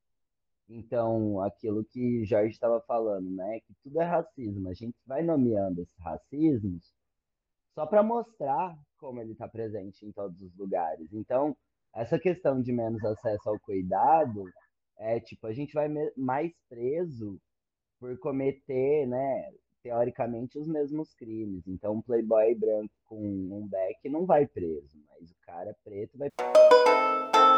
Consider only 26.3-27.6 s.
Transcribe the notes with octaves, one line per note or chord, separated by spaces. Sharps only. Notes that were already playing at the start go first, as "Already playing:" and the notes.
B2 F#3
D#5
B4
D#3 A3 C4 A4
D#3 A3 C4 A4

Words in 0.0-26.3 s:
Então, aquilo que Jorge estava falando, né? Que tudo é racismo. A gente vai nomeando esses racismos só para mostrar como ele está presente em todos os lugares. Então, essa questão de menos acesso ao cuidado é tipo, a gente vai mais preso por cometer, né, teoricamente, os mesmos crimes. Então, um playboy branco com um beck não vai preso, mas o cara preto vai